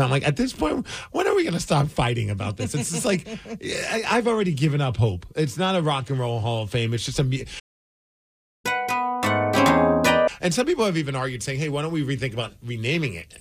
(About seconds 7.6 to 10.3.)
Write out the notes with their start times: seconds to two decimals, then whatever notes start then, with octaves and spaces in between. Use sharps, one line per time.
8.65 B4 F#5
8.88 B3 B4
9.23 G#2 A3 F#5
9.53 C4 C#4 E4 G4
9.66 E2 D#4 G#4
10.04 B4 D5 D#5 G5 A#5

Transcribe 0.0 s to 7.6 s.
I'm like, at this point, when are we going to stop fighting about this? It's just like I, I've already given up hope. It's not a rock and roll Hall of Fame. It's just a.